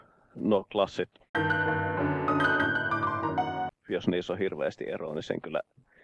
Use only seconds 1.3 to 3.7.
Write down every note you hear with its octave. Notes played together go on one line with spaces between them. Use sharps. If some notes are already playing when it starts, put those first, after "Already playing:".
G2 D#3 G6
F#6
G2 D#3
F#2 D3
F#2 D3 D#6
G6
F#6
A2 G6
F#6
A2 D6
D6
C6
F#2 D#3 A#5
F#5